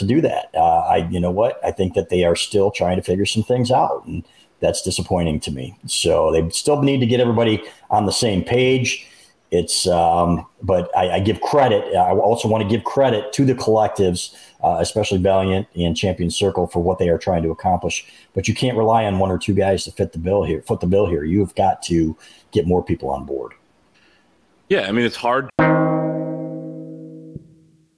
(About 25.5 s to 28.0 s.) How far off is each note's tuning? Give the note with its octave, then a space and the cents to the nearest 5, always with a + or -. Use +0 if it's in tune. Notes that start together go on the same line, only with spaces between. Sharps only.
D#3 +45 C4 +0 D#4 +0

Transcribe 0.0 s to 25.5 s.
to do that. Uh, I, you know what? I think that they are still trying to figure some things out, and that's disappointing to me. So they still need to get everybody on the same page. It's, um, but I, I, give credit. I also want to give credit to the collectives, uh, especially Valiant and Champion Circle, for what they are trying to accomplish. But you can't rely on one or two guys to fit the bill here. Foot the bill here. You've got to get more people on board. Yeah, I mean it's hard